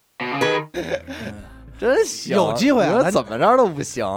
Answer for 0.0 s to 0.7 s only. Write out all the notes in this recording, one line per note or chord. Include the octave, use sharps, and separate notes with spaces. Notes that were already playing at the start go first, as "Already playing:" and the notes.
B2
C#3
D#3 G#4 B4